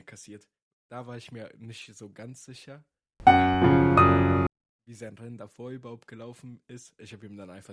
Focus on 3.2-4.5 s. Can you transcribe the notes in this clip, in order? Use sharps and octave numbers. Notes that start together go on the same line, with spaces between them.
F#2 F#5
C#3 F3
F#2 D#6